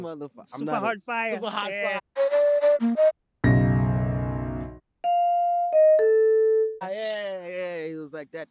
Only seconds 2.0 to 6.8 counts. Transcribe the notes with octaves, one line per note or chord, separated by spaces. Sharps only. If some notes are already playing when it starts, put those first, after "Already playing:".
C#5
D5
D5
A#3
D#5
B1 F#2 C#3 A#6
F5
D#5
A4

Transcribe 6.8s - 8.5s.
fire. Yeah, yeah. He was like that.